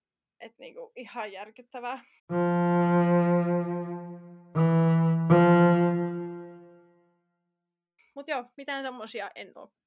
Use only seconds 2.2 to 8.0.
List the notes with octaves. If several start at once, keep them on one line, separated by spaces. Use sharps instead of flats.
F3
E3
F3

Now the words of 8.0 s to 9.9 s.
Mutta joo, mitään semmoisia en ole